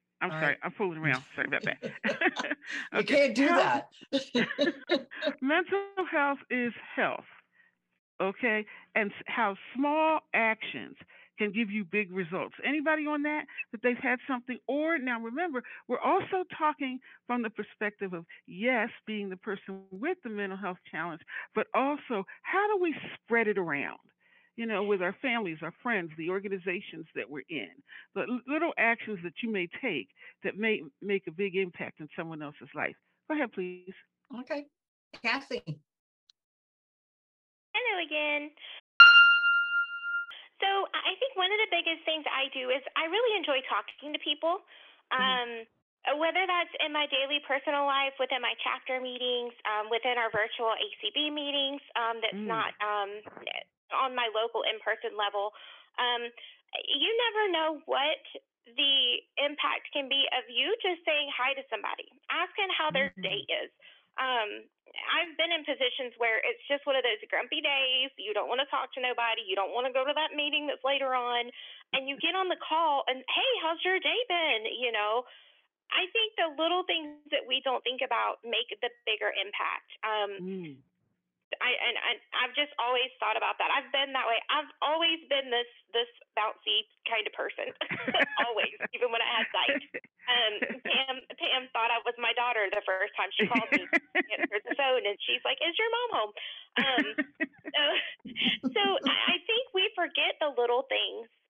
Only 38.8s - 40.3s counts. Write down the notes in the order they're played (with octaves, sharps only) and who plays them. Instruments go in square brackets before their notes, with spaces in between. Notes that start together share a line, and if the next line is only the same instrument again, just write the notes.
[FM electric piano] F6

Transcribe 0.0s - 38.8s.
I'm All sorry. Right. I'm fooling around. Sorry about that. you can't do that. mental health is health. Okay. And how small actions can give you big results. Anybody on that that they've had something or now remember, we're also talking from the perspective of yes, being the person with the mental health challenge, but also how do we spread it around? You know, with our families, our friends, the organizations that we're in, the little actions that you may take that may make a big impact in someone else's life. Go ahead, please. Okay. Cassie. Hello again.